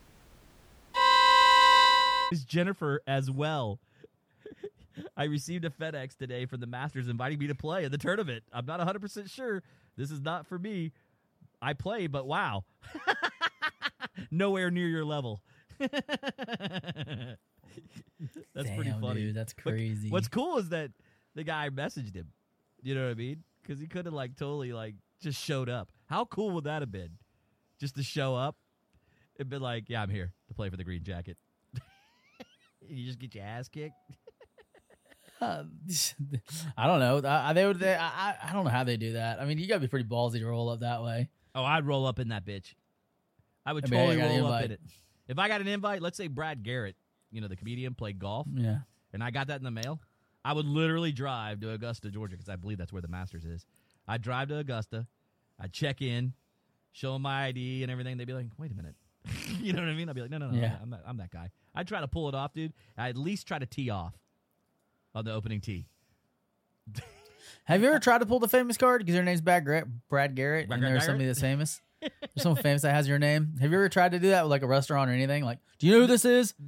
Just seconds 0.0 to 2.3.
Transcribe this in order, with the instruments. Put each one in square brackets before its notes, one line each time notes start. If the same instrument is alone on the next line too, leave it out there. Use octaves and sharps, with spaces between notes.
[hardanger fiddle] C5 B5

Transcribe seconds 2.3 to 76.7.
is Jennifer as well." I received a FedEx today from the Masters inviting me to play in the tournament. I'm not 100% sure. This is not for me. I play, but wow. Nowhere near your level. That's pretty funny. dude, that's But crazy. what's cool is that the guy messaged him. You know what I mean? Because he could have like totally like just showed up. How cool would that have been? Just to show up and be like, "Yeah, I'm here to play for the Green Jacket." you just get your ass kicked. I don't know. I, I- they would. They, I, I- I don't know how they do that. I mean, you gotta be pretty ballsy to roll up that way. Oh, I'd roll up in that bitch. I would I mean, totally got an roll up in it. If I got an invite, let's say Brad Garrett, you know, the comedian, played golf, Yeah. and I got that in the mail, I would literally drive to Augusta, Georgia, because I believe that's where the Masters is. I'd drive to Augusta, I'd check in, show them my ID and everything. They'd be like, "Wait a minute," you know what I mean? I'd be like, "No, no, no, Yeah. I'm, not, I'm that guy." I'd try to pull it off, dude. I'd at least try to tee off on the opening tee. Have you ever tried to pull the famous card? Because your name's Brad Garrett, Brad Garrett, Brad and there's somebody that's famous. There's someone famous that has your name. Have you ever tried to do that with like a restaurant or anything? Like, do you know who this is?